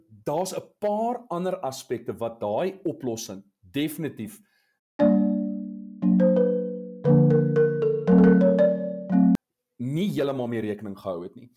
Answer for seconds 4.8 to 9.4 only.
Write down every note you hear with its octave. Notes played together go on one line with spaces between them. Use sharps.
G3 A#3 D4 D5
F#3 A#3 D4
C5
B4
D3 F3 A#3 D4 B4
A#4
A#4
A4
F#3 A3 C4 A#4
A4
A#4
C#5
D5
F#3 A3 C4